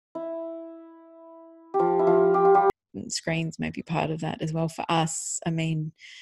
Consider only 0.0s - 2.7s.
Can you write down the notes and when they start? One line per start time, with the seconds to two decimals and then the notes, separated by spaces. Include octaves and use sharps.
0.15 E4
1.74 G4
1.79 F3 F4
1.99 E4
2.07 F3 F4
2.34 G4
2.45 F4
2.54 G3 G4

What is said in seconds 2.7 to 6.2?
screens may be part of that as well. For us i mean